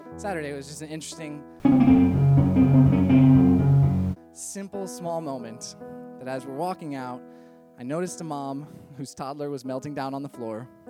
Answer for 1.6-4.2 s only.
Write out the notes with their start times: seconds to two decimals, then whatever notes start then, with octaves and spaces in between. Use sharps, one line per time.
1.65 C#3 C#4
1.72 C4
1.80 A#3
1.87 F#2 C4
2.13 C#3
2.37 F#2 C#4
2.56 C4
2.62 C#3
2.74 C4
2.85 F#2
2.92 C#4
3.09 C#3 C4
3.34 F#2
3.58 C#3
3.82 F#2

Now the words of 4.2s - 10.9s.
simple, small moment that as we're walking out, I noticed a mom whose toddler was melting down on the floor